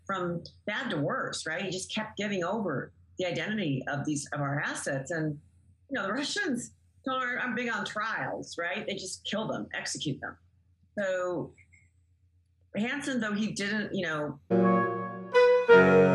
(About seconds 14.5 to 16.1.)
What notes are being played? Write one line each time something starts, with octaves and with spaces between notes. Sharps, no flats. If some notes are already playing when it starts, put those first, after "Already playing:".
Already playing: A#2 F#3
C#5
B4
F#2 C#3 F#3 A#4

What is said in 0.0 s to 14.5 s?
from bad to worse, right? He just kept giving over the identity of these of our assets. And you know, the Russians are I'm big on trials, right? They just kill them, execute them. So Hanssen, though he didn't, you know,